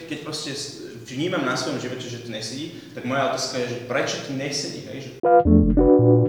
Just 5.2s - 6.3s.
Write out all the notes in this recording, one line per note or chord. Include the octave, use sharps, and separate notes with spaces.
F4 B4 F5
E2 F3 A3 D4
F#1
D4 F#4 B4
A#2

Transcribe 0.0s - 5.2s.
keď proste vnímam na svojom živote, že to nesedí, tak moja otázka je, že prečo to nesedí, hej? Že